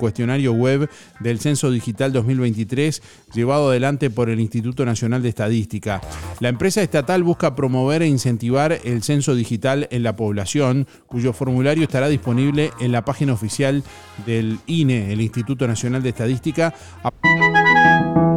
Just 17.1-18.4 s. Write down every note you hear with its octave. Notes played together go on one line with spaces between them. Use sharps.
E3 B5
G#4 B5
G#4 G#5
B5
B3
G#5
E3
E3
E3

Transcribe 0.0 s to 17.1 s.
cuestionario web del Censo Digital 2023 llevado adelante por el Instituto Nacional de Estadística. La empresa estatal busca promover e incentivar el censo digital en la población, cuyo formulario estará disponible en la página oficial del INE, el Instituto Nacional de Estadística, a